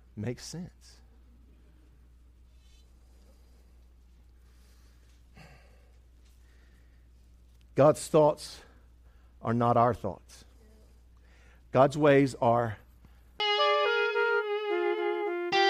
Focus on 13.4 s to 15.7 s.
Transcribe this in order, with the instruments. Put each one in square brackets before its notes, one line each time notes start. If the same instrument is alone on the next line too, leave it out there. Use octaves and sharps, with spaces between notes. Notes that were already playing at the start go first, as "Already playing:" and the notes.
Already playing: [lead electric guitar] G#4
[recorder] D5
A#4
A#4
F4
F4
F4
[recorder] F4 [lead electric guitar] G4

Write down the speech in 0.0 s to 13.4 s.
make sense. God's thoughts are not our thoughts. God's ways are